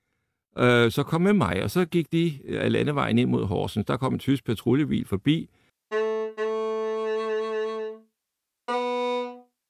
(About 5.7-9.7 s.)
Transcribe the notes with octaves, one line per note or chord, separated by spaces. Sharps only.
A3
A3
B3